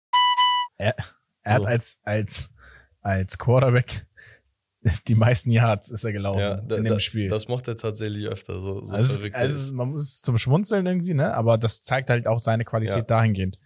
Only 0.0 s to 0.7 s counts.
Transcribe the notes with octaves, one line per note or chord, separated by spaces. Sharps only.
B5
B5